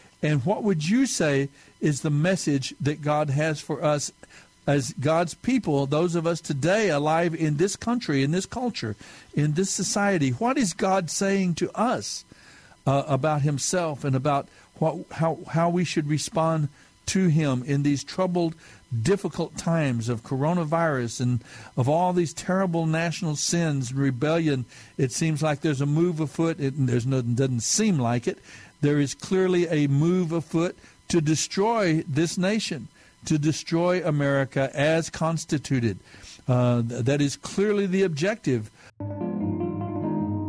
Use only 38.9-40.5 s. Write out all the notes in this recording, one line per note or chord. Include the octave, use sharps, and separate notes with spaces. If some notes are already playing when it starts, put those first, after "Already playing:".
G#2 D4
D4
F3 G#3 B3 F4
G2 D#4
D#3 G3 F4
G#2 F4
D#4
D4
D#3 G#3 B3 D#4
G2